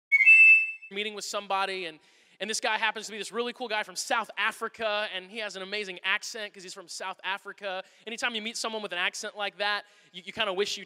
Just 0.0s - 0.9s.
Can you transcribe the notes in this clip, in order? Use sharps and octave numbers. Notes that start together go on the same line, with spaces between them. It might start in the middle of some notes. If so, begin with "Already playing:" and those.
C#7
C7
E7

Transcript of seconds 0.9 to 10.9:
meeting with somebody. And, and this guy happens to be this really cool guy from South Africa. And he has an amazing accent because he's from South Africa. Anytime you meet someone with an accent like that, you, you kind of wish you